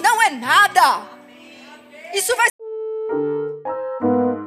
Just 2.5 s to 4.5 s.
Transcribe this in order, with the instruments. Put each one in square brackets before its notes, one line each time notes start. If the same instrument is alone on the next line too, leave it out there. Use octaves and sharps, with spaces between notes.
[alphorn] A4
[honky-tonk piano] D3 G4 A#4
[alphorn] C5 [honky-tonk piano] G#5 A#5 E6
[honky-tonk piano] G#2 [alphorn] A#3 [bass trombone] B3